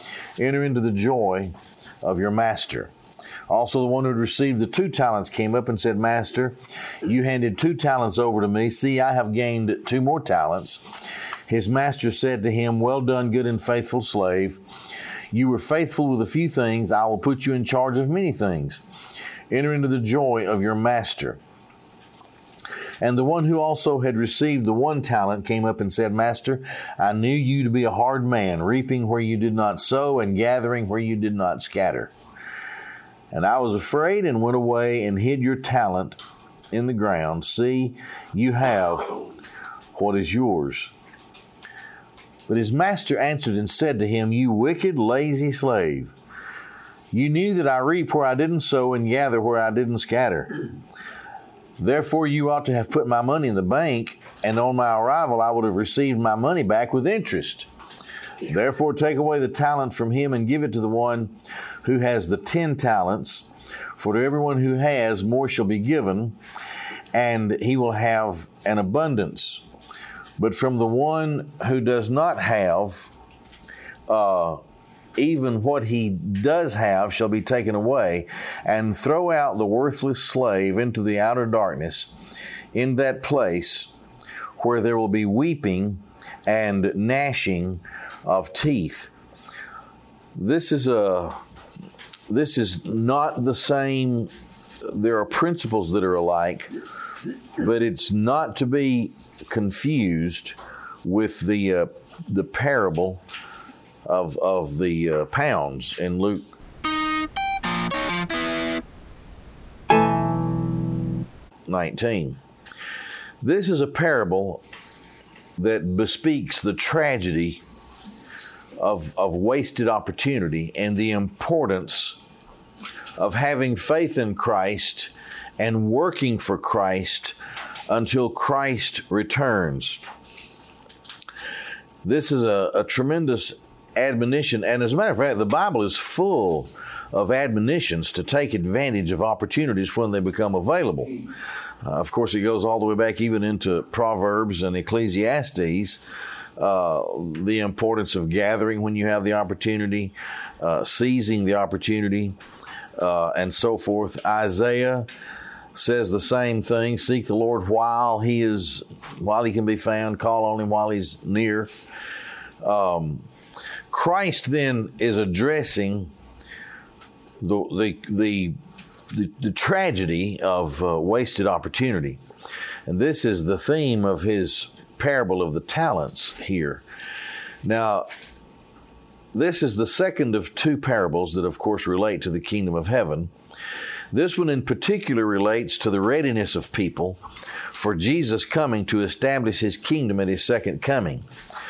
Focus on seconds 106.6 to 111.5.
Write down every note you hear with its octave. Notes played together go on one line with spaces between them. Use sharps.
D#4
G5
A#2 F3
D#4 C#5
F3
B3 E4
B1 E3 A3 A4 G#5